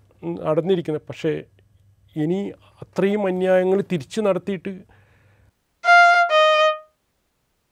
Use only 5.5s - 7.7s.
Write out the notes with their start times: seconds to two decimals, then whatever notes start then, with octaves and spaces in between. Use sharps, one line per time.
5.85 F5
6.30 D#5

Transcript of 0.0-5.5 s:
നടന്നിരിക്കുന്നത്. പക്ഷേ ഇനി അത്രയും അന്യായങ്ങൾ തിരിച്ചു നടത്തിയിട്ട്